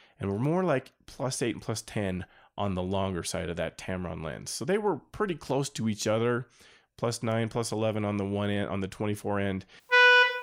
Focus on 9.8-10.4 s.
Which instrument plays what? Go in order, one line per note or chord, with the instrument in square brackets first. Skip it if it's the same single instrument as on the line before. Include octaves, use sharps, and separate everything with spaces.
[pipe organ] B4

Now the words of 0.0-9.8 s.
And we're more like plus eight and plus 10 on the longer side of that Tamron lens. So they were pretty close to each other plus 9 plus 11 on the one end on the 24 end